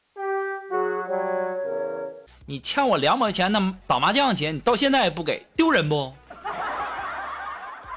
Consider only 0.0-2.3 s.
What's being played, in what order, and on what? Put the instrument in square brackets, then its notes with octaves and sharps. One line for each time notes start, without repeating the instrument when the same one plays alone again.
[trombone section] G4
[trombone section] F#3 F#4 [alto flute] G#4
[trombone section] F#3 G3 [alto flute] C#5
[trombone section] E2 C#3 A#4